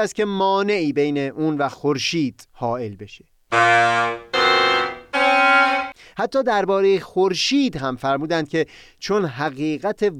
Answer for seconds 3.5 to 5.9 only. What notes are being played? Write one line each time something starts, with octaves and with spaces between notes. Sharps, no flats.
A#2
F#2 A#2 E3 B3 C4 C5
C4 C#4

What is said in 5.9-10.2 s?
حتی درباره خورشید هم فرمودند که چون حقیقت